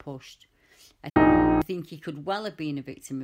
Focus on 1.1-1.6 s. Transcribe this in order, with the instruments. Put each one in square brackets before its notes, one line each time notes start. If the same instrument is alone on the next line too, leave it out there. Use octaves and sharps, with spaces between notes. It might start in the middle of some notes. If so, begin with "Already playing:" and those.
[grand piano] A#1 A#2 D#4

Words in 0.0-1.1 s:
pushed. I